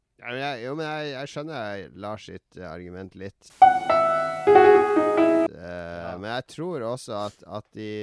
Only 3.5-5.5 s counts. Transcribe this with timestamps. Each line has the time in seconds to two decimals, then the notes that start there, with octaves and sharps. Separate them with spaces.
3.62 F#5
3.90 E5
4.47 G#4
4.55 F#4
4.64 G#4
4.75 G#4
4.96 D#4
5.17 E4